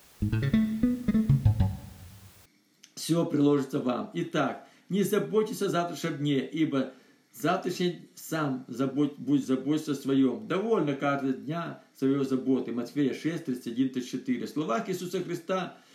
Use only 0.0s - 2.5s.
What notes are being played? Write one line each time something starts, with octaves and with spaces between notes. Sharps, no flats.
G#2
A2
C#3
A3
B3
G#3
A3
C#3
G#2
F#2